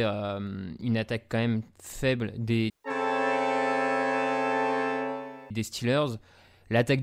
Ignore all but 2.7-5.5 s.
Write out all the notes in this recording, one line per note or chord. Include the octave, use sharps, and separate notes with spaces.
C#3 C4 A4 C#5 E5 A5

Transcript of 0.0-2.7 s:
euh, une attaque quand même faible des,